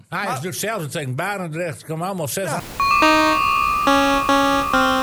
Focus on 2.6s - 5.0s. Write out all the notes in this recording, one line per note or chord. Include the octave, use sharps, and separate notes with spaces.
C#6
D6
D#4 D#6
C#4
C#4
C4 F6